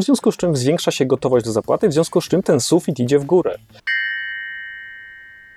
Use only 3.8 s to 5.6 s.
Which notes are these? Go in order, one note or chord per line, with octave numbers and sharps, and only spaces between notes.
G6 A6 A#6 C7 C#7 F#7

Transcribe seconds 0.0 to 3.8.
w związku z czym zwiększa się gotowość do zapłaty, w związku z czym ten sufit idzie w górę,